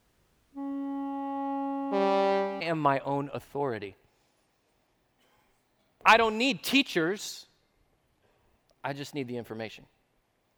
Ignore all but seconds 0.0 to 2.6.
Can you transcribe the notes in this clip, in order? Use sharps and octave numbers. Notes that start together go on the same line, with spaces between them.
C#4
G3